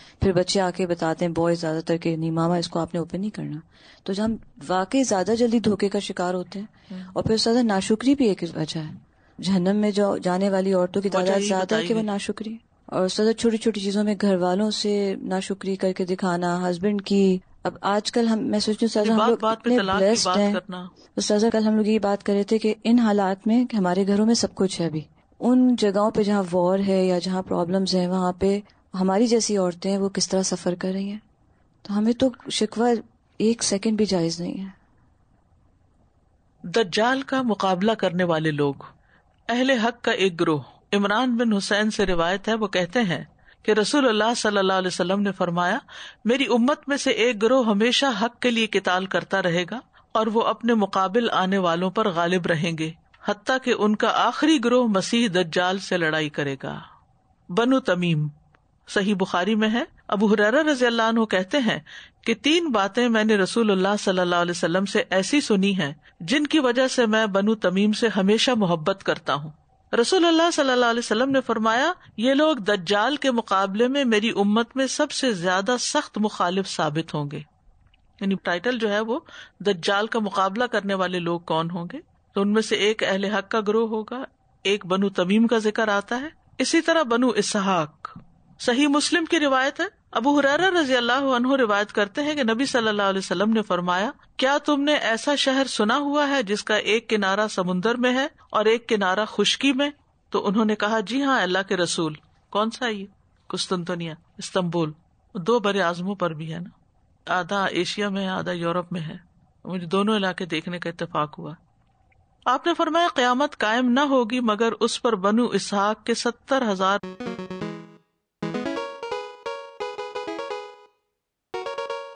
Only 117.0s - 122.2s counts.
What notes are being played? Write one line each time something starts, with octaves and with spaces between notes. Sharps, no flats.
F#3
B3
F#3 A#3
F#3
F#3
E3 G#3
E3 G#3
G#3 B3
C#4 E4
A#4 C#5
A#4
G#4 B4
A#4 C#5
G#4 B4
G#4 B4
G#4 B4
E4 G#4
A#4 C#5
G#4 B4
F#4 A#4
A#4 C#5
A#4 C#5
A#4 C#5